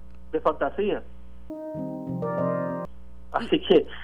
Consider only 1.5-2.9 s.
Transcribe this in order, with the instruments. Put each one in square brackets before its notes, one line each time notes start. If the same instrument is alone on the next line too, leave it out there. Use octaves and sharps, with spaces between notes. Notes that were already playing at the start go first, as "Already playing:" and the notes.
Already playing: [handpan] D#4
D#3 G3 C4
C3 F3 C4
A#4 D5
C3 F3 C4 C5 D#5
C4